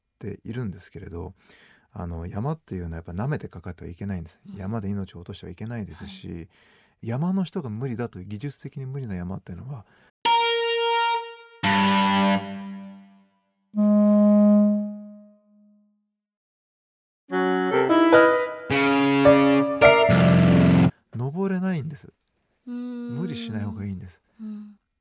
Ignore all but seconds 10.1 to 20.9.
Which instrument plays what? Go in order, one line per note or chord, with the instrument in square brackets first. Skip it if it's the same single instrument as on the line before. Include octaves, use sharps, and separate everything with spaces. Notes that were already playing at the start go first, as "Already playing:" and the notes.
[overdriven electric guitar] A#4
G2
[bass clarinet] G#3
[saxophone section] F#3 C#4
C3 A4 A#4
[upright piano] D#4 [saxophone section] E4
[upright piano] B4 D#5 F6
[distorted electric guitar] C#3
[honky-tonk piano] D5
[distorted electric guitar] A#4 [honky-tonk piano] D5 E5 C7
[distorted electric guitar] C2 F2